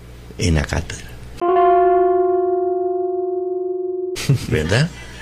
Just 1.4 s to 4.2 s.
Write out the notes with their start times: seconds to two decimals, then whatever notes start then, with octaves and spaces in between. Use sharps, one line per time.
1.41 F4
1.48 F#4
1.56 F4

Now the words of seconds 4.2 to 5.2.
¿verdad?